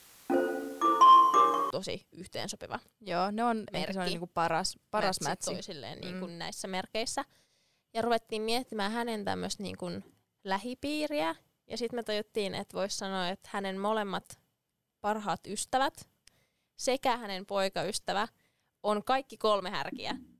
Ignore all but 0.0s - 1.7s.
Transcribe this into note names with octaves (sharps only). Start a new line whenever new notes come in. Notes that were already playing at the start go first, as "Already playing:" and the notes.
C#4 F4 A4 C5
E4 A4 C5 D6
C6
C#6
D4 G4 A#4 C#5 D6
C#6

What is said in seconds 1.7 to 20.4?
tosi yhteensopiva Joo, ne on merkki. se on niin kuin paras, paras mätsi. toisilleen niin kuin mm. näissä merkeissä. Ja ruvettiin miettimään hänen tämmöistä niin kuin lähipiiriä. Ja sitten me tajuttiin, että voisi sanoa, että hänen molemmat parhaat ystävät sekä hänen poikaystävä on kaikki kolme härkiä